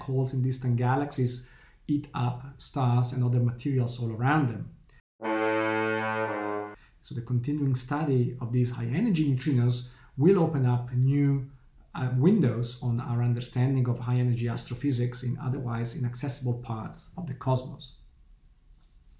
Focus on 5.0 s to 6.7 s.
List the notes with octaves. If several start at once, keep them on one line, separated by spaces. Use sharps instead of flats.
A2
G#2